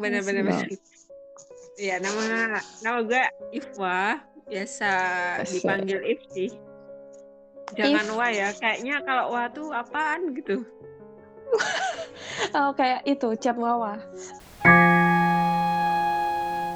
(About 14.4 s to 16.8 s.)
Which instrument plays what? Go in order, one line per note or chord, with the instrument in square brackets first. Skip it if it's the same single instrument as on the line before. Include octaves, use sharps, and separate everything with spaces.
[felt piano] F3 A#6 B6 [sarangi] G#5 [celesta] D6 G#6 C#7